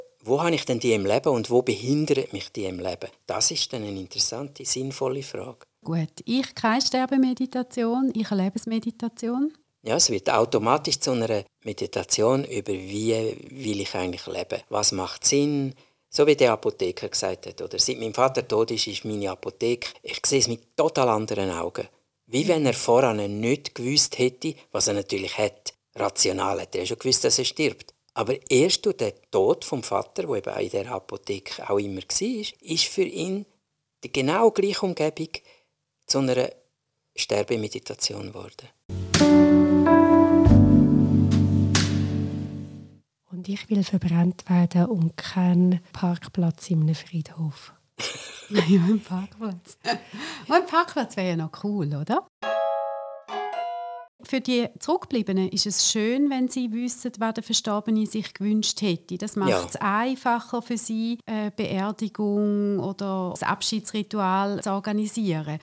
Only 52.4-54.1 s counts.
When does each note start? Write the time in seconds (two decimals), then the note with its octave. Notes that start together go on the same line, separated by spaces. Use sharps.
52.42 C#5 D#5 E5 G#5
53.28 G#4 F#5 B5 D6
53.52 B4 F5